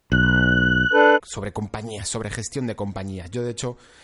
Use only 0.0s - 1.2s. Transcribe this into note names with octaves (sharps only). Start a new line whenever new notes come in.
B1 F#6
D4 A4 B4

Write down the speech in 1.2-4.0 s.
sobre compañías, sobre gestión de compañías. Yo, de hecho,